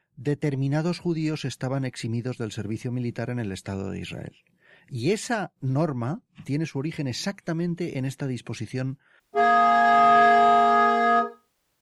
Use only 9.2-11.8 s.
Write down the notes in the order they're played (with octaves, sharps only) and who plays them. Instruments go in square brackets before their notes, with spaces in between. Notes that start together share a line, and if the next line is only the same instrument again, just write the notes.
[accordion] A#3 G#4